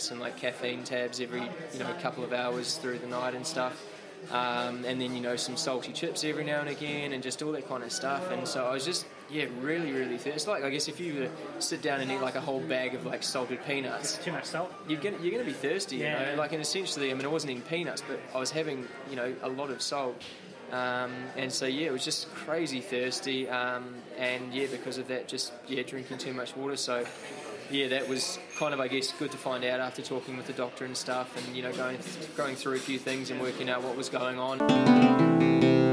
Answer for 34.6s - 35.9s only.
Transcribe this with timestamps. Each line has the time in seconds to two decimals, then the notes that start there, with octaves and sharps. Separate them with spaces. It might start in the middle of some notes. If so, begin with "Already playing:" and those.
Already playing: A3 D4
34.69 C4
34.76 C3
34.86 B3
34.96 A3
35.02 C4
35.19 E3
35.40 C3
35.61 C3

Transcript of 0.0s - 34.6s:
some like caffeine tabs every you know couple of hours through the night and stuff. Um, and then you know some salty chips every now and again, and just all that kind of stuff. And so I was just yeah, really, really thirsty. It's like I guess if you sit down and eat like a whole bag of like salted peanuts, Too much salt. you're gonna you're gonna be thirsty. Yeah. You know, like and essentially, I mean, I wasn't eating peanuts, but I was having you know a lot of salt. Um, and so yeah, it was just crazy thirsty, um, and yeah, because of that, just yeah, drinking too much water. So yeah, that was kind of I guess good to find out after talking with the doctor and stuff, and you know going going through a few things and working out what was going on.